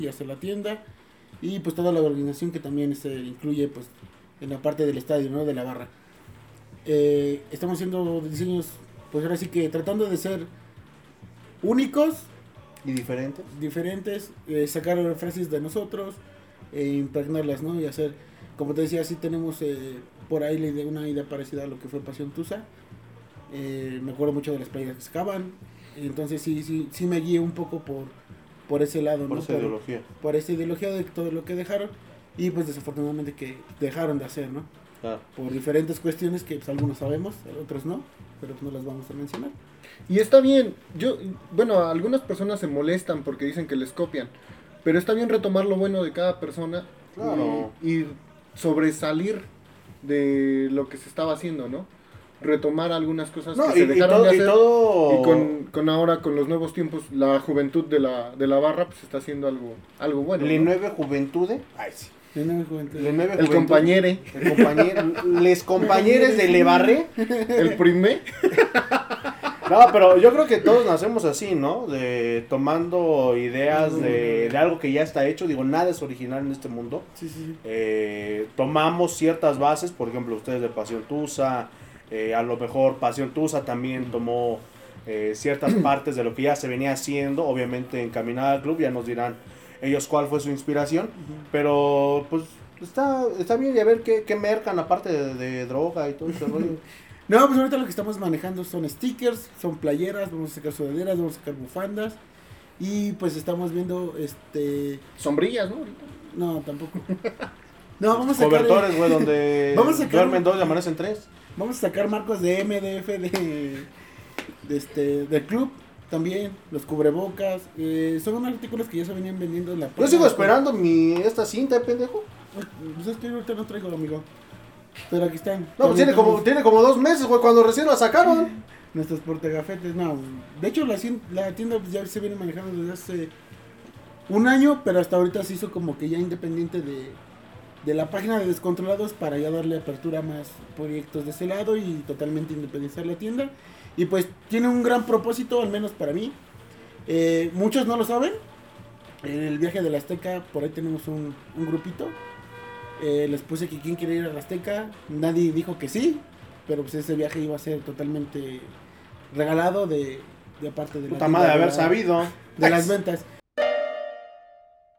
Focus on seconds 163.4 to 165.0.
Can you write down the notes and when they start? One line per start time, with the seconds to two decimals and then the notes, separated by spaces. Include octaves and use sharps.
163.58 D5 D#5 F5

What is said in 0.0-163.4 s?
y hacer la tienda, y pues toda la organización que también se incluye pues en la parte del estadio, ¿no? De la barra. Eh, estamos haciendo diseños, pues ahora sí que tratando de ser únicos, Y diferente. diferentes, eh, sacar frases de nosotros, e impregnarlas, ¿no? Y hacer, como te decía, sí tenemos eh, por ahí una idea parecida a lo que fue Pasión Tusa. Eh, me acuerdo mucho de las playas que sacaban. Entonces sí, sí, sí me guié un poco por, por ese lado, Por ¿no? esa ideología. por esa ideología de todo lo que dejaron. Y pues desafortunadamente que dejaron de hacer, ¿no? Claro. Por diferentes cuestiones que pues, algunos sabemos, otros no, pero pues no las vamos a mencionar. Y está bien, yo, bueno, algunas personas se molestan porque dicen que les copian, pero está bien retomar lo bueno de cada persona Claro. y, y sobresalir de lo que se estaba haciendo, ¿no? Retomar algunas cosas No, que y, se y dejaron todo, de y hacer. todo- Y con, con ahora, con los nuevos tiempos, la juventud de la, de la barra, pues está haciendo algo, algo bueno. Le ¿no? nueve juventude. Ay, sí. Le nueve El juventud- compañere, El compañero. les compañeros de Lebarré. el primer. No, pero yo creo que todos nacemos así, ¿no? De tomando ideas de, de algo que ya está hecho. Digo, nada es original en este mundo. Sí, sí, sí. Eh, tomamos ciertas bases, por ejemplo, ustedes de Pasión Tusa, eh, a lo mejor Pasión Tusa también tomó eh, ciertas partes de lo que ya se venía haciendo, obviamente encaminada al club, ya nos dirán ellos cuál fue su inspiración, pero pues está, está bien y a ver qué, qué mercan aparte de, de droga y todo ese rollo. No, pues ahorita lo que estamos manejando son stickers, son playeras, vamos a sacar sudaderas, vamos a sacar bufandas. Y pues estamos viendo, este... Sombrillas, ¿no? No, tampoco. No, vamos a sacar... Cobertores, güey, donde Vamos a sacar duermen dos y amanecen tres. Vamos a sacar marcos de MDF de, de este, del club. También, los cubrebocas. eh, son artículos que ya se venían vendiendo en la Yo sigo esperando mi esta cinta, pendejo. Pues es que ahorita no traigo, amigo. Pero aquí están. No, pues tiene como, tiene como dos meses, güey, cuando recién la sacaron. Nuestros portagafetes, no. De hecho, la, la tienda pues, ya se viene manejando desde hace un año, pero hasta ahorita se hizo como que ya independiente de, de la página de Descontrolados para ya darle apertura a más proyectos de ese lado y totalmente independizar la tienda. Y pues tiene un gran propósito, al menos para mí. Eh, muchos no lo saben. En el viaje de la Azteca, por ahí tenemos un, un grupito. Eh, les puse que quién quiere ir a la Azteca. Nadie dijo que sí. Pero pues ese viaje iba a ser totalmente regalado de, de parte de la Puta madre, de de haber la- sabido. De las ventas.